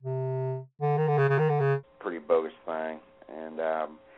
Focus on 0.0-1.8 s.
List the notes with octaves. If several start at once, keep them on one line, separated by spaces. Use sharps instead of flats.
C3
D3
D#3
D3
C#3
C#3
D#3
D3
C#3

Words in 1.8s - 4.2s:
a pretty bogus thing. And um